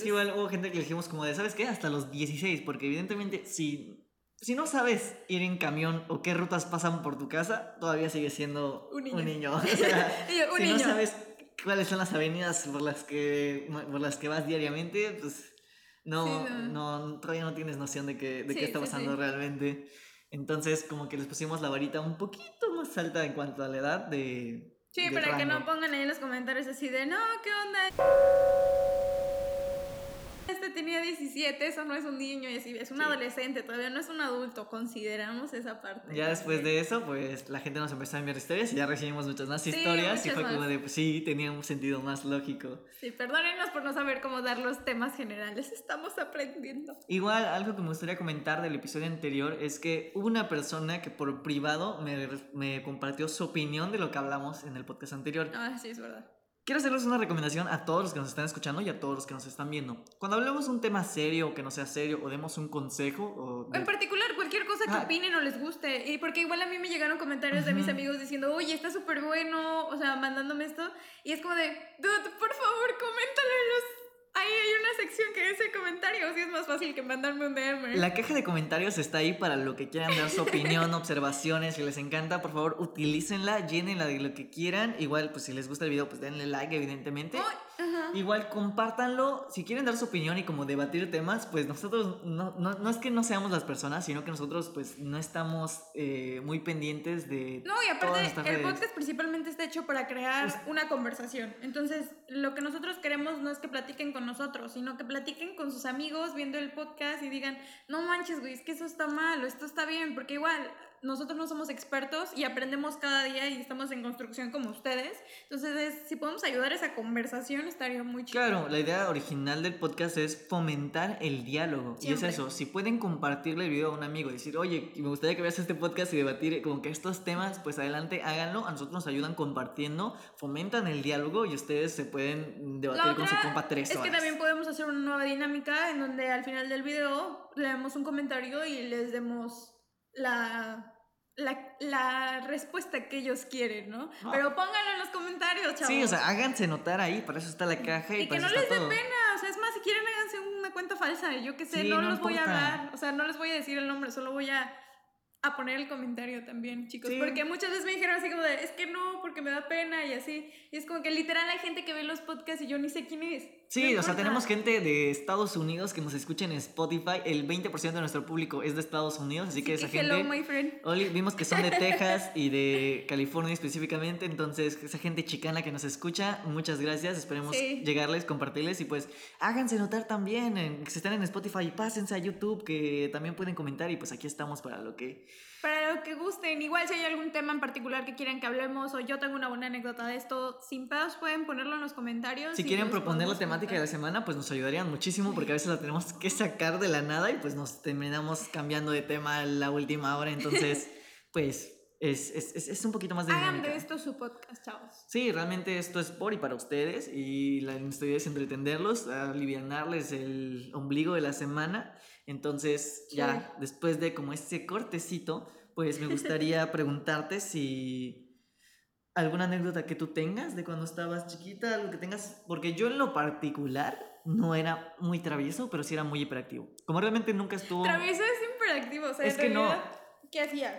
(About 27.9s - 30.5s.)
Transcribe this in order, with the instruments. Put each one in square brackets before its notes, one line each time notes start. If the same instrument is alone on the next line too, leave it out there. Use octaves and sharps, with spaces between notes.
[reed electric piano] C5 E5 F#5 [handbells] C#5